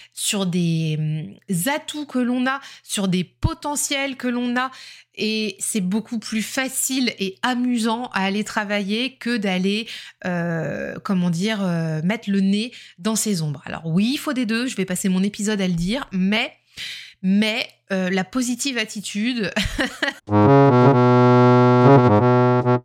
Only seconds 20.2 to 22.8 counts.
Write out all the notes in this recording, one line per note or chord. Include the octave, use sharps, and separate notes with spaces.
G#2
C#3
B2
C#3
B2
C#3
B2
G#2
B2
B2